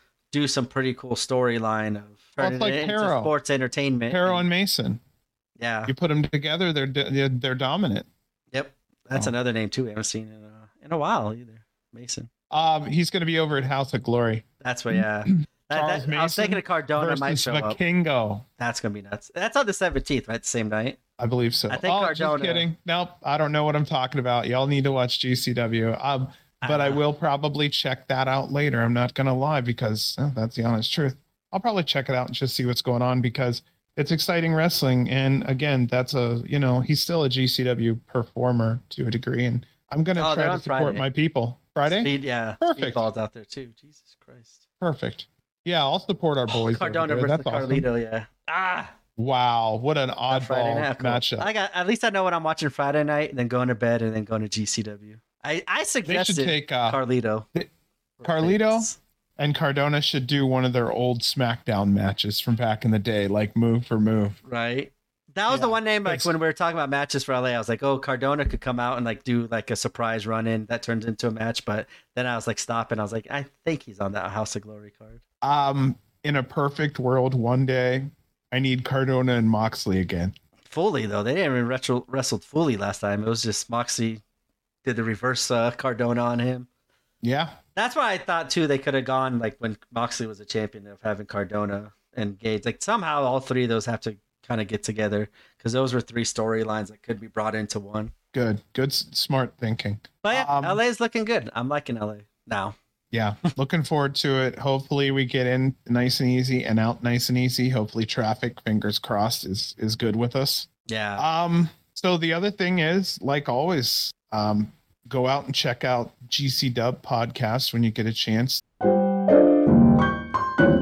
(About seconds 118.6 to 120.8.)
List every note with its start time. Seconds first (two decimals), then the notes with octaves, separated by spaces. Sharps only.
118.81 G3 C5 F#5
119.28 D4 F4 A4 C5 D5 D#5
119.67 F#1 D#2 G3
119.99 C#6 G6
120.34 C6
120.58 G1 D#2 E3 C4 C#5 F#6